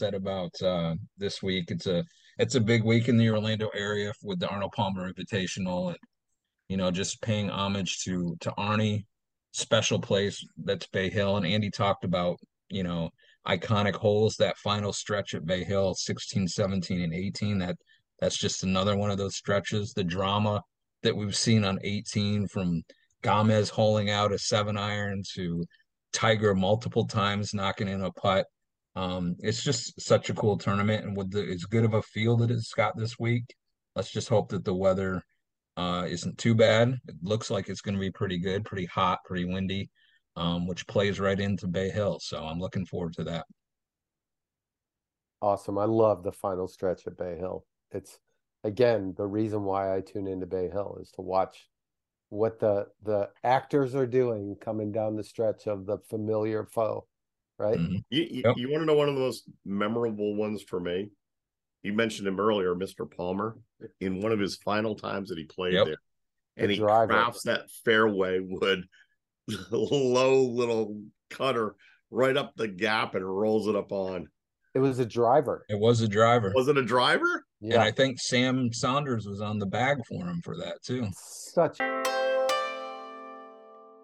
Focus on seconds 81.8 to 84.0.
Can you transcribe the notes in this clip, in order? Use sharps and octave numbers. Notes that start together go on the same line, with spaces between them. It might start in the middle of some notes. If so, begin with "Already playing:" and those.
Already playing: A3 C4 G4
C5
D5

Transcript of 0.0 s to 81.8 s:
said about uh this week. It's a it's a big week in the Orlando area with the Arnold Palmer Invitational and you know, just paying homage to to Arnie, special place that's Bay Hill. And Andy talked about, you know, iconic holes. That final stretch at Bay Hill, 16, 17, and 18. That that's just another one of those stretches. The drama that we've seen on 18 from Gamez holing out a seven iron to Tiger multiple times knocking in a putt. Um, it's just such a cool tournament, and with the as good of a field that it's got this week, let's just hope that the weather uh, isn't too bad. It looks like it's going to be pretty good, pretty hot, pretty windy, um, which plays right into Bay Hill. So I'm looking forward to that. Awesome. I love the final stretch at Bay Hill. It's again the reason why I tune into Bay Hill is to watch what the the actors are doing coming down the stretch of the familiar foe, right? Mm-hmm. You, you, Yep. you want to know one of the most memorable ones for me? You mentioned him earlier, Mr. Palmer, in one of his final times that he played Yep. there. And The he driver. crafts that fairway wood low little cutter right up the gap and rolls it up on. It was a driver. It was a driver. Was it a driver? And Yeah, I think Sam Saunders was on the bag for him for that too. such